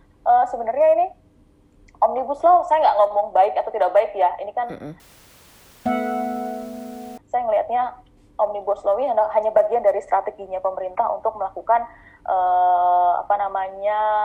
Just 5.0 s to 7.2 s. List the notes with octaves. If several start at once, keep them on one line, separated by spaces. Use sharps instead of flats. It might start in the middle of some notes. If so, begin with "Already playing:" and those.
A3 B3 E5 F#5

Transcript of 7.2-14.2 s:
saya ngelihatnya omnibus law ini hanya bagian dari strateginya pemerintah untuk melakukan uh, apa namanya